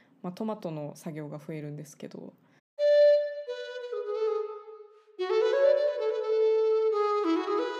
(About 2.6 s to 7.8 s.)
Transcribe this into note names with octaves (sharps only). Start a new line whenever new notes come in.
D5
B4
B4
G#4
G#4
A4
G#4
F#4
A4
B4
C#5
D5
D5
B4
A4
B4
A4
G#4
E4
F#4
G#4
B4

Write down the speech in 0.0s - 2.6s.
まあ、トマトの作業が増えるんですけど